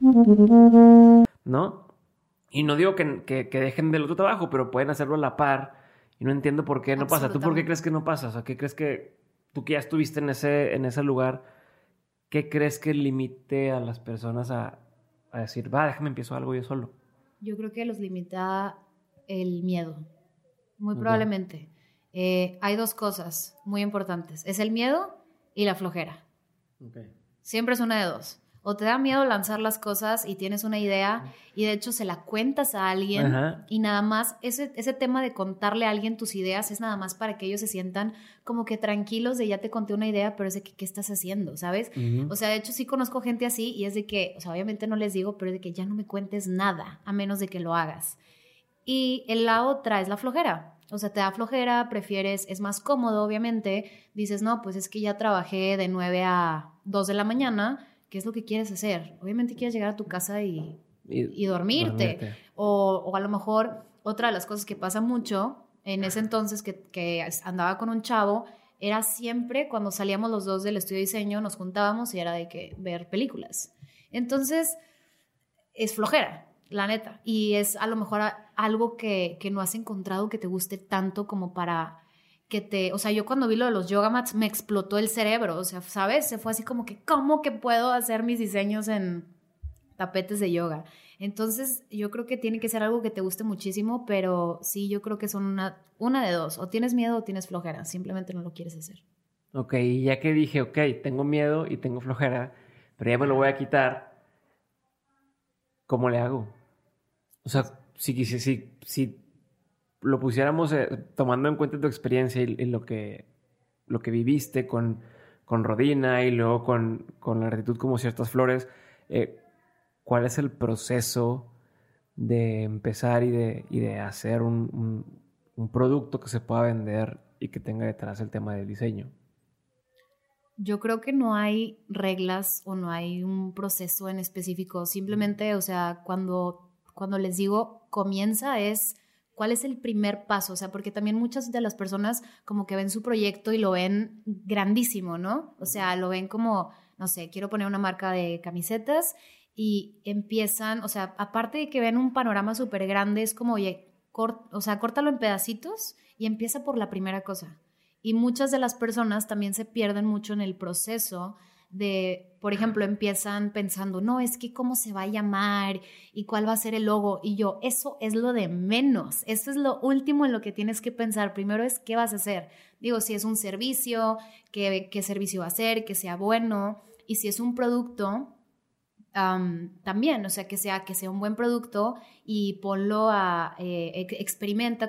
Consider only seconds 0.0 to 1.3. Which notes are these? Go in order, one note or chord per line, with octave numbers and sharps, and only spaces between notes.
C4
A#3
G#3
G#3
A#3
A#3